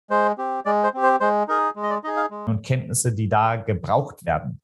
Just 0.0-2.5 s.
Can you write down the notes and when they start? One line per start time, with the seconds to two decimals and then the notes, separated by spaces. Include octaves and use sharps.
0.10 G#3 C5
0.38 C4 G4
0.65 G#3 D5
0.84 C5
0.94 C4 G4
1.03 C5
1.20 G#3 C5
1.48 D#4 G#4 A#4
1.76 G#3
1.83 D#5
1.90 D5
2.04 D#4 D#5
2.07 G#4
2.17 F5
2.31 G#3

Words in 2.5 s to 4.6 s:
und Kenntnisse, die da gebraucht werden.